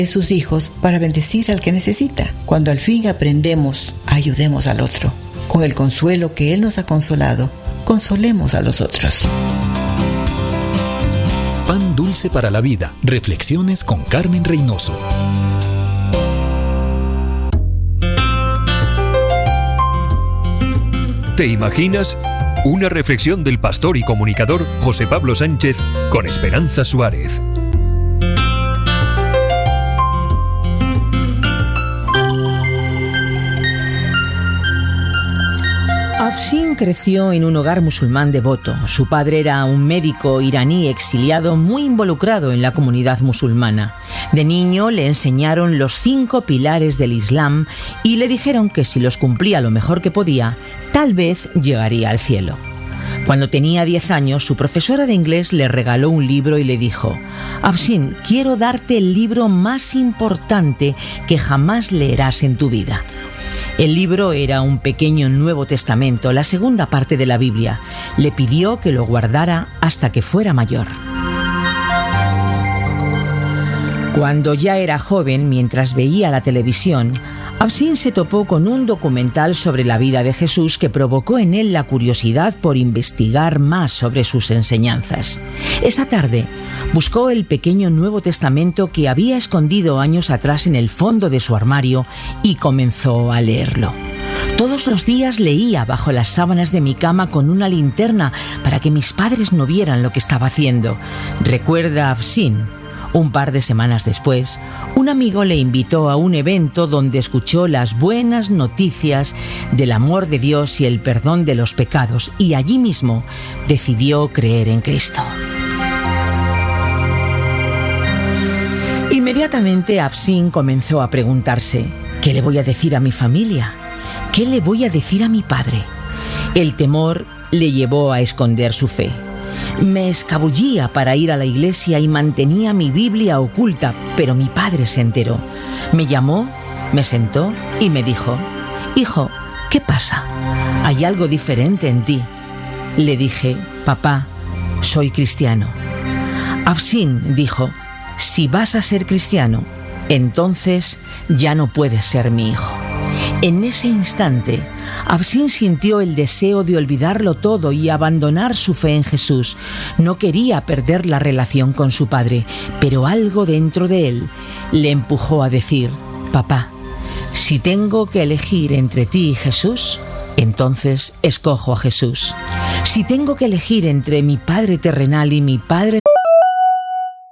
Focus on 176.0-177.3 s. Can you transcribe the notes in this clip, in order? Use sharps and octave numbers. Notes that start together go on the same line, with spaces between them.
D5
F#5
E5
F#5